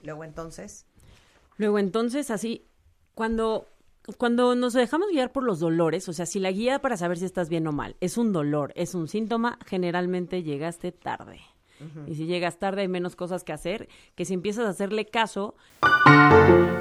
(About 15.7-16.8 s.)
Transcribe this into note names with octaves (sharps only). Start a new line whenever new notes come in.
D6 F#6
D3 C6 F6 A#6 C#7
F#1 A4
F3